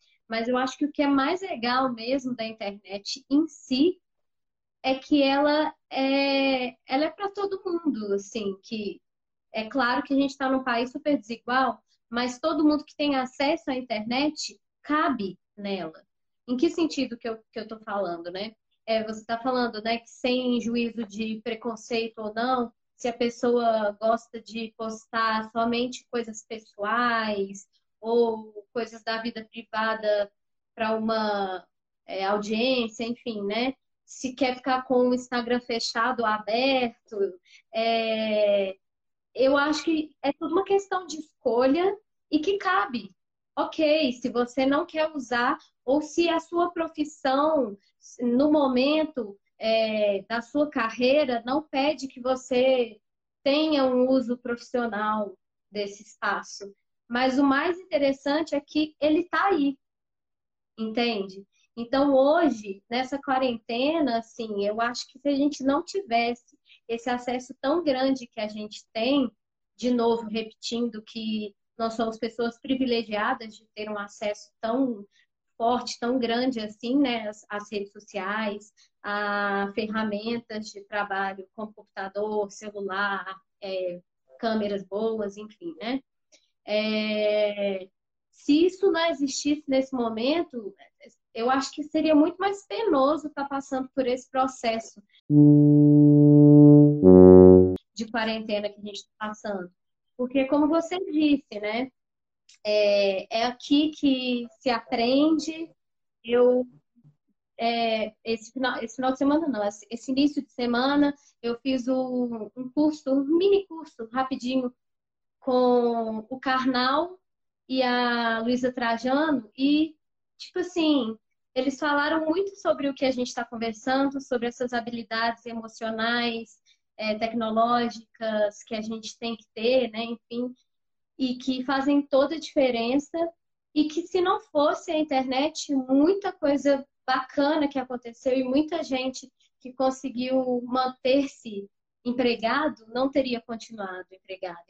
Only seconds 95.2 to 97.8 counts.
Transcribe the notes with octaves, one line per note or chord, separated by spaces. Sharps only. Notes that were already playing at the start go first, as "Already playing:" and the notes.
D3
F#2